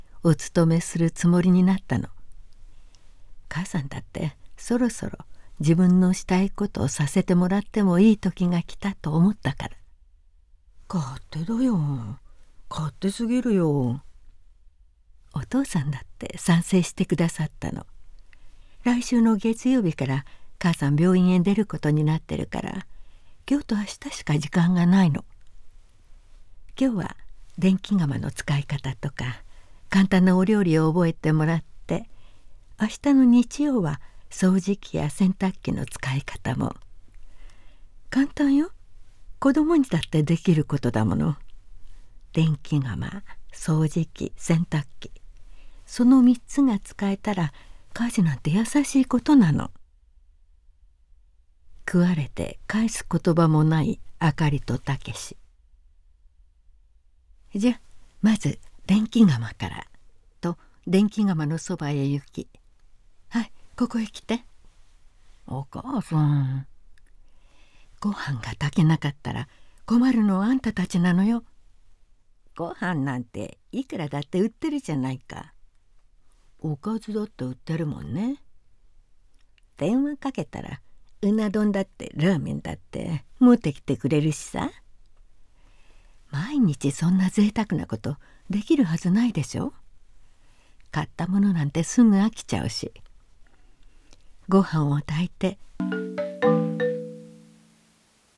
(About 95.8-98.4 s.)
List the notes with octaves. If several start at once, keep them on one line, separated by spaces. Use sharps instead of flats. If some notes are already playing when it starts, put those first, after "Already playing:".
Already playing: F#3 B3 D4
A4
D5
E3 A3 D4 B4
B4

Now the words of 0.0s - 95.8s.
お勤めするつもりになったの。母さんだってそろそろ自分のしたいことをさせてもらってもいい時が来たと思ったから勝手だよ勝手すぎるよお父さんだって賛成してくださったの来週の月曜日から母さん病院へ出ることになってるから今日と明日しか時間がないの。今日は電気釜の使い方とか簡単なお料理を覚えてもらって明日の日曜は掃除機や洗濯機の使い方も。簡単よ。子供にだってできることだもの。電気釜掃除機洗濯機。その3つが使えたら 家事なんて優しいことなの。食われて返す言葉もないあかりとたけし。じゃまず電気釜からと電気釜のそばへ行き。はいここへ来て。お母さん。ご飯が炊けなかったら困るのはあんたたちなのよ。ご飯なんていくらだって売ってるじゃないか。おかずだって売ってるもんね。電話かけたらうな丼だってラーメンだって持ってきてくれるしさ。毎日そんな贅沢なことできるはずないでしょ。買ったものなんてすぐ飽きちゃうし。ご飯を炊いて